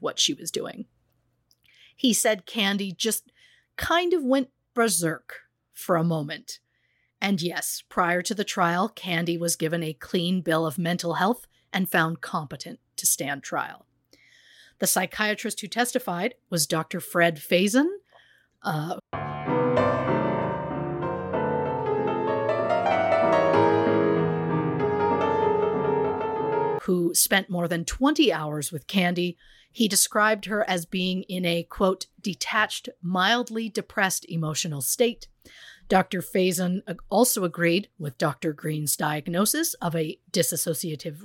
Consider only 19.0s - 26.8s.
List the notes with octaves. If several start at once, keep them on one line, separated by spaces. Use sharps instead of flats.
D2
C3 D#3 G3 B3
C2 C5 D5
C3 D#3 F#3 A3
D#2
D3 F3
F#2 A#4 C5
D3 F#3 A3 C4 A4 B4
C3 A4
G#4
F3 G#3 C4
A4
A#2 C#5 D#5
D5 E5
F#3 A#3
D#5 F5
G5
G#2 E5 F#5
D5 E5
E3 G3 A#3 D#4
C#5 D#5
A2 G#4 A#4
E3 G#3 C#4
E2
C3 D#3
F#2 G#4
G#4 A#4
C#3 F#3 A#3 D4
A4
F#2 G#4
A4
D3 G3 C4
G#4 A#4
D2 A4
A4
C#3 E3 G#4
G#4 A#4